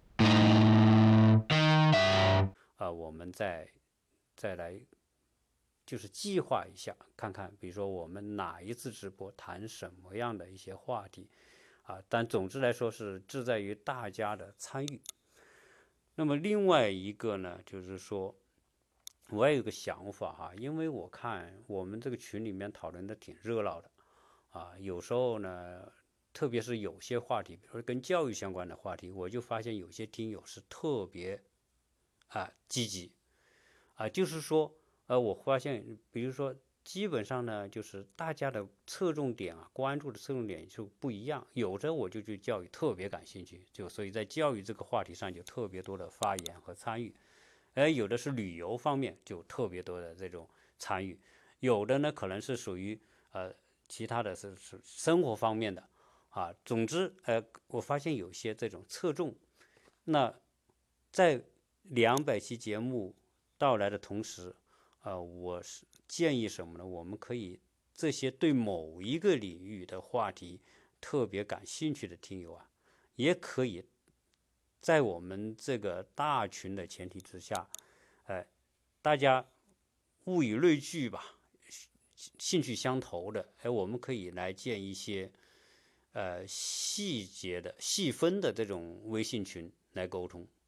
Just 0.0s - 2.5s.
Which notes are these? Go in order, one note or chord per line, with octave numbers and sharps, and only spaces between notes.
A2 D#4
D#3
G2 E5